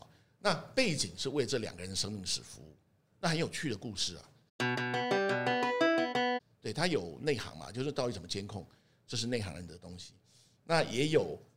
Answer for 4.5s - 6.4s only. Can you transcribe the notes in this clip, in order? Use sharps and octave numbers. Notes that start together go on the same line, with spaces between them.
B2
B2
B3
G3
B2
B3
B4
E4
B3
B3